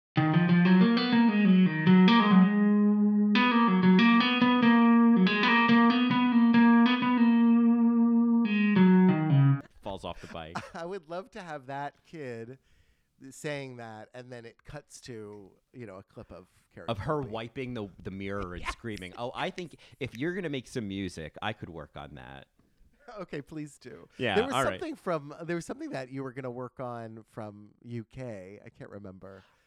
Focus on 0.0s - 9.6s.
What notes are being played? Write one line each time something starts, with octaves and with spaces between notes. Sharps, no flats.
D#3
F3
F3
F#3
A#3
B3
A#3
G#3
F#3
D#3
F#3
A#3
G#3
F#3
G#3
B3
A#3
F#3
F#3
A#3
B3
B3
A#3
F#3
G#3
B3
A#3
A#3
B3
B3
A#3
A#3
B3
B3
A#3
G#3
F#3
D#3
C#3